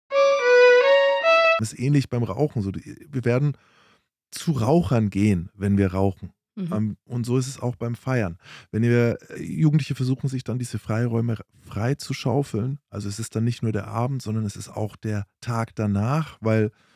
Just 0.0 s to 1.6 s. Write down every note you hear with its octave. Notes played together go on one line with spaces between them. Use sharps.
C#5 D6
B4
C#5 A#5
E5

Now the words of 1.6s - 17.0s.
Das ist ähnlich beim Rauchen so. Wir werden zu Rauchern gehen, wenn wir rauchen. Mhm. Ähm, und so ist es auch beim Feiern. Wenn wir äh, Jugendliche versuchen, sich dann diese Freiräume frei zu schaufeln, also es ist dann nicht nur der Abend, sondern es ist auch der Tag danach, weil